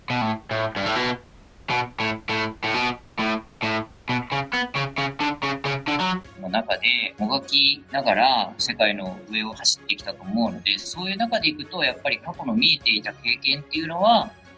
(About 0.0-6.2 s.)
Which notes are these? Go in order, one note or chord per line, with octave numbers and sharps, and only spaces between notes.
B2
A2
A2
G2
A2
B2
B2
A2
A2
A2
B2
A2
A2
B2
C#3
B3
C#3
C#3
D3
C#3
C#3
D3
F#3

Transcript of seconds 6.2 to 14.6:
の中でもがきながら世界の上を走ってきたと思うので、そういう中でいくと、やっぱり過去の見えていた経験っていうのは、